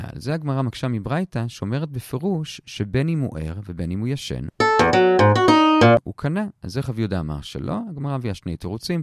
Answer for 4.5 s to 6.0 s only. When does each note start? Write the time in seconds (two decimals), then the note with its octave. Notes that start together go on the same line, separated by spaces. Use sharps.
4.60 A4
4.79 E2
4.93 F#3
5.19 G#2
5.35 F#4
5.48 D#4
5.81 A#2